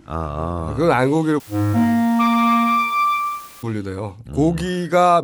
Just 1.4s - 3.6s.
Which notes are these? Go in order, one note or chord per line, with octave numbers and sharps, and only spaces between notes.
G#2
A#3
D6